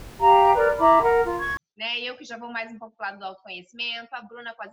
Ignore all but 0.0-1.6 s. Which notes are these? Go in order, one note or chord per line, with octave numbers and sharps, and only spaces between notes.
G4 F5 A#5
A#4 B4 D5
E4 A#5 B5 D6
A#4 F#5
F4
C#6 G#6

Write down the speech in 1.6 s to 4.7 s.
né? Eu que já vou mais um pouco pro lado do autoconhecimento, a Bruna com as